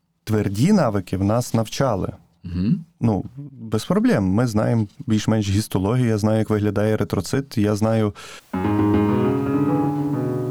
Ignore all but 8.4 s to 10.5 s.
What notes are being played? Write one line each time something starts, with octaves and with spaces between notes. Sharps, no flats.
F#2
G#2
G#2
G#2
B2
C#3
C#3
D3
E3
D3
C#3
B2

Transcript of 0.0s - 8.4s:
тверді навики в нас навчали. Угу. Ну, без проблем. Ми знаємо більш-менш гістологію, я знаю, як виглядає ретроцит, я знаю